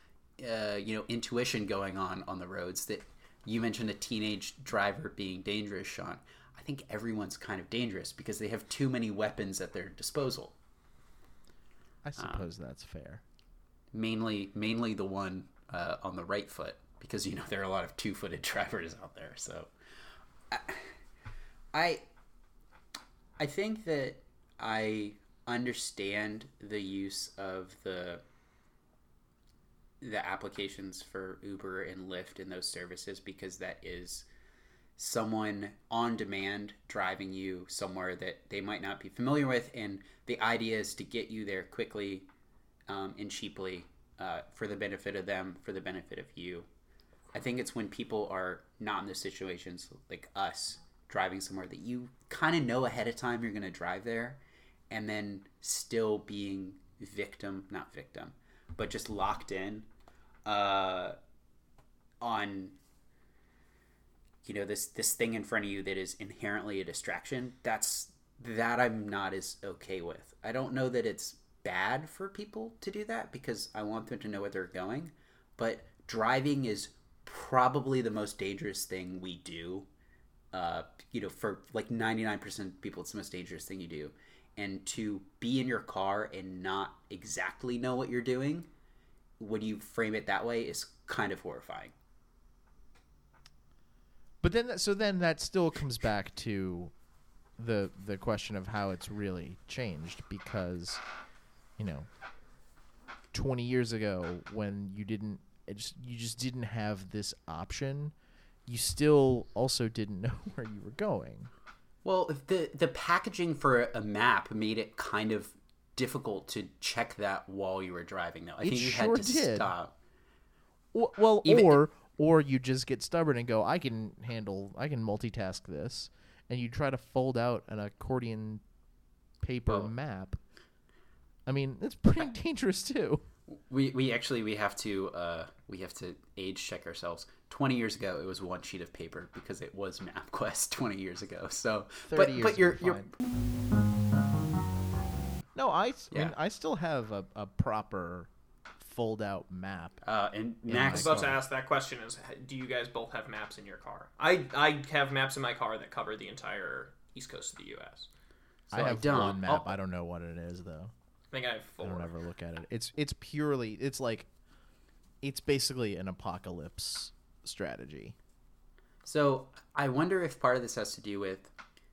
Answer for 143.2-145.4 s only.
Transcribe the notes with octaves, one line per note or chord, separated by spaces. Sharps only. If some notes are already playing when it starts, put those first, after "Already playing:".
Already playing: B3
G#1
G#1
G#2 G#3
G#2
C#3 G#3
F#1 D#3
F#2 F#3
F#1
C#2
C#2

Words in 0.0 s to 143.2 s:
uh, you know, intuition going on on the roads that you mentioned a teenage driver being dangerous, Sean. I think everyone's kind of dangerous because they have too many weapons at their disposal. I suppose that's fair. Mainly, mainly the one uh, on the right foot because you know there are a lot of two-footed drivers out there. So, I, I think that I understand the use of the the applications for Uber and Lyft and those services because that is someone on demand driving you somewhere that they might not be familiar with and the idea is to get you there quickly um, and cheaply uh, for the benefit of them for the benefit of you. I think it's when people are not in those situations like us driving somewhere that you kind of know ahead of time you're going to drive there and then still being victim not victim but just locked in uh, on you know this this thing in front of you that is inherently a distraction that's that i'm not as okay with. I don't know that it's bad for people to do that because i want them to know where they're going but driving is probably the most dangerous thing we do uh, you know for like 99% of people it's the most dangerous thing you do. And to be in your car and not exactly know what you're doing when you frame it that way is kind of horrifying. But then, so then that still comes back to the the question of how it's really changed because, you know, twenty years ago when you didn't, just you just didn't have this option, you still also didn't know where you were going. Well, the the packaging for a map made it kind of difficult to check that while you were driving. Though I It think you sure had to did. stop. Well, well Even- or or you just get stubborn and go, I can handle, I can multitask this, and you try to fold out an accordion paper Oh. map. I mean, it's pretty dangerous too. We we actually we have to uh, we have to age check ourselves. Twenty years ago, it was one sheet of paper because it was MapQuest twenty years ago. So, Thirty but years but you're ago, you're